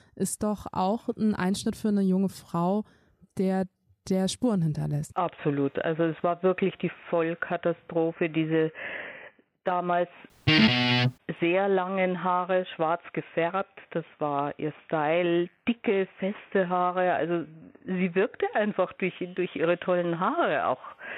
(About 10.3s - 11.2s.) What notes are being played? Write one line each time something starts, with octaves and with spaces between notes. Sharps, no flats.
D#3
A2
B2